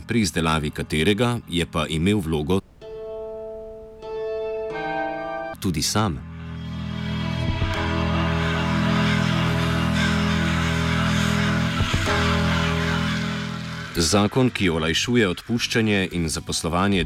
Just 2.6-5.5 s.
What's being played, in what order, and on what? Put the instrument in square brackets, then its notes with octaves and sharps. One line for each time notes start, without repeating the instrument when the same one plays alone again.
[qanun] A3
[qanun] A3 [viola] A4 A5
[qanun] E3 [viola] D#4 G5
[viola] G5 D6